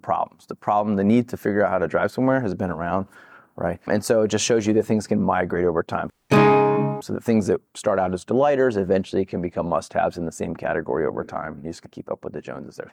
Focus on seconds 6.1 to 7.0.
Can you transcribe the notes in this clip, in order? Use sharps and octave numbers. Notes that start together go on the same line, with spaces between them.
C#3 G#3 D#4 G#4